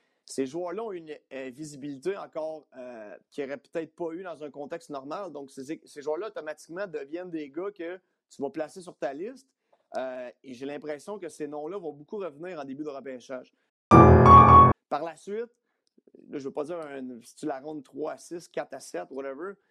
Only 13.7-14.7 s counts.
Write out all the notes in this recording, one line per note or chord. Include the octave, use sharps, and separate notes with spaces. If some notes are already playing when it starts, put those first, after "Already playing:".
F1 E2 B2 D6
C#6
D6
C#6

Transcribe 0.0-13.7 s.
ces joueurs-là ont une visibilité encore euh, qu'ils n'auraient peut-être pas eu dans un contexte normal. Donc, ces, joueurs-là, automatiquement, deviennent des gars que tu vas placer sur ta liste. Euh, et j'ai l'impression que ces noms-là vont beaucoup revenir en début de repêchage.